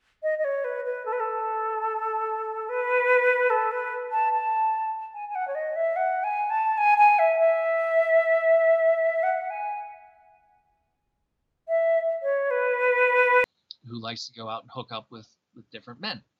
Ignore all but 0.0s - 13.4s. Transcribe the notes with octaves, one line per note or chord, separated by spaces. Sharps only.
D#5
D#5
C#5
B4
B4
A4
B4
A4
B4
A4
B4
A5
A5
G#5
G#5
F#5
C#5
D#5
E5
F#5
G#5
A5
G#5
G#5
E5
E5
F#5
G#5
E5
C#5
B4